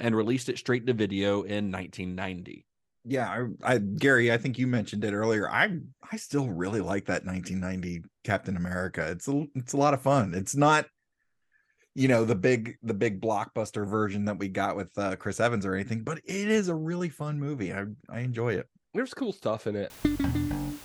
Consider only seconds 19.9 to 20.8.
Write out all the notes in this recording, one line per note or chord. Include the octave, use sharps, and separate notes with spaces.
F#1 D4
C#4
E2 B2
D4
F#1